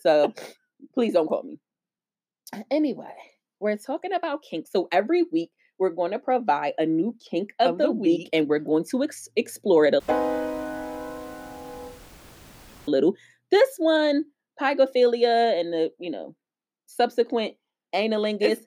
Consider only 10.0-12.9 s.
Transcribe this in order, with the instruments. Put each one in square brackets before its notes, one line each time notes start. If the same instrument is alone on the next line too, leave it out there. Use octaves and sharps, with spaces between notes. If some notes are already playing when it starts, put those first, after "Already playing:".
[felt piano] C4 D#4 B4 F#5 G#5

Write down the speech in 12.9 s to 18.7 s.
little. This one, pygophilia and the, you know, subsequent analingus. It's,